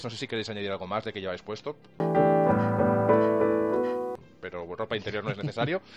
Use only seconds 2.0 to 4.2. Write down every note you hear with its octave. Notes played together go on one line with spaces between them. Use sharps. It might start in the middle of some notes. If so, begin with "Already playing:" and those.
Already playing: E3 A3 D4 G4
E3 A3 D4 G4
A2 G3 B3
A2 G3 B3
A3 E4 B4 D5
A3 E4 B4 D5
B3 F#4 B4